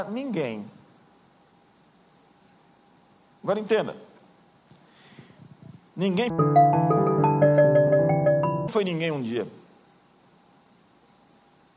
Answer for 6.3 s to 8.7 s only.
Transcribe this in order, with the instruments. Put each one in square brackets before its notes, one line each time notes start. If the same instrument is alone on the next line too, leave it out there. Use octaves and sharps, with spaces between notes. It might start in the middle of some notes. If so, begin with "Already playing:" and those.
Already playing: [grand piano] E3
[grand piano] D3 [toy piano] A4
[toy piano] F5
[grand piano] E3 [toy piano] A5
[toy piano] A4
[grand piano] G3
[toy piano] A4
[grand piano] D3
[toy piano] A5
[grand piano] D3 [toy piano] D5
[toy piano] D5
[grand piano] C3
[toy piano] D5
[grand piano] C3
[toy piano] D5
[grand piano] E3
[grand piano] D3 [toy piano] G5
[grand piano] E3 [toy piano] D5
[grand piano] F3 [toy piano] B5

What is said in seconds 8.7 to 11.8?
foi ninguém um dia.